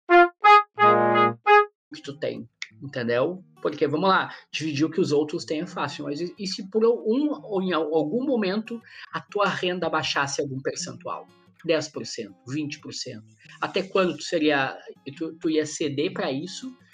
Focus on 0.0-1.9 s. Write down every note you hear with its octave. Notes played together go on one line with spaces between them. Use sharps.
F4
G#4
A#2 G#3 G#4
G#4
G#4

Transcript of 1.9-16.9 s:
que tu tem? Entendeu? Porque, vamos lá, dividir o que os outros têm é fácil, mas e, se por um, ou em algum momento a tua renda baixasse algum percentual? 10%, 20%. Até quando tu seria tu, tu ia ceder para isso